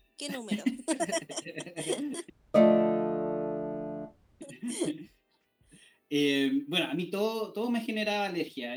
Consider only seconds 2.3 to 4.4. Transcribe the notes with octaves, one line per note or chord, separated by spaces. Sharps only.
D3 F3 A3 D5 D#5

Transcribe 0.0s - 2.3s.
¿Qué número?